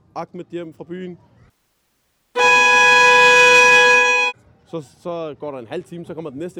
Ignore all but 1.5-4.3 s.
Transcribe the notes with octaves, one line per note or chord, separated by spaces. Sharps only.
B4 G#5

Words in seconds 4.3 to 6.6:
Så, så går der en halv time, så kommer den næste.